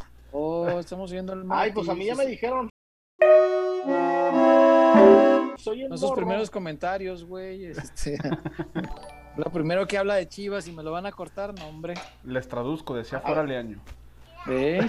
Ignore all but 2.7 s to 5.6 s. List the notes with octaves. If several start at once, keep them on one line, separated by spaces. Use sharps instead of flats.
F#4 D#5
F3 C#4
C4 E4 C#5
A3 D4 G4